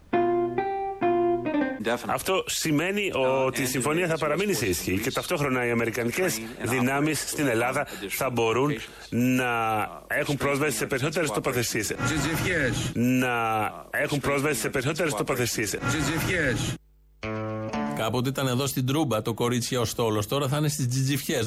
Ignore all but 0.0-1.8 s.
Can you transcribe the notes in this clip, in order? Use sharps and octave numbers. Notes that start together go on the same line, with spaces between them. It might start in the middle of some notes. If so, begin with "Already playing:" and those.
B2 F4
G4
B2 F4
D#4
D4
C4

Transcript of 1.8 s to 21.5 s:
Αυτό σημαίνει ότι η συμφωνία θα παραμείνει σε ισχύ και ταυτόχρονα οι Αμερικανικές δυνάμεις στην Ελλάδα θα μπορούν να έχουν πρόσβαση σε περισσότερες τοποθεσίες. Να έχουν πρόσβαση σε περισσότερες τοποθεσίες. Κάποτε ήταν εδώ στην Τρούμπα το κορίτσι ο στόλος. Τώρα θα είναι στις τζιτζιφιές.